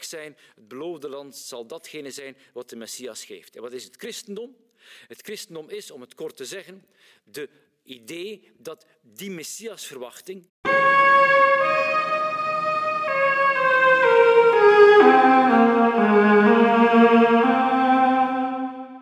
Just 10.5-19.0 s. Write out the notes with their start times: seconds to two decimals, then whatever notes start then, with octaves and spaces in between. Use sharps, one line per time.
10.66 C#5
11.62 D#5
12.11 D#5
13.08 C#5
13.56 C5
14.05 A#4
14.53 G#4
15.02 C4
15.50 A#3
15.99 G#3
16.47 A#3
17.44 C4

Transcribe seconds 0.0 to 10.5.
zijn, het beloofde land zal datgene zijn wat de Messias geeft. En wat is het christendom? Het christendom is, om het kort te zeggen, de idee dat die Messiasverwachting